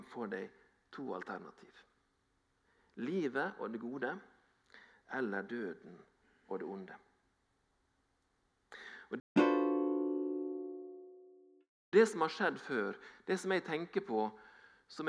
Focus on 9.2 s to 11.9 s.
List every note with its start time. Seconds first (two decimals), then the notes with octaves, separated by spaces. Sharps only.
9.37 D4 F4 F#4 A4 B4 C5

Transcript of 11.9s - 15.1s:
Det som har skjedd før, det som jeg tenker på, som